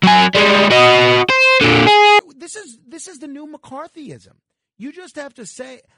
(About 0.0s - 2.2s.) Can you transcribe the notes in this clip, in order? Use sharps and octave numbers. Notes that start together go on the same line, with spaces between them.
F#3 G#5
G3 G#3
F#4 D#5
C5
A#2 D3
G#4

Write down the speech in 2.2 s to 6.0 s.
this is this is the new McCarthyism. You just have to say,